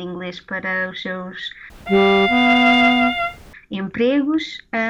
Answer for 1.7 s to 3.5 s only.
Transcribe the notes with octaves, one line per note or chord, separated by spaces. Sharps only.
G3 F5
B3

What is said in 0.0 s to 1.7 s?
de inglês para os seus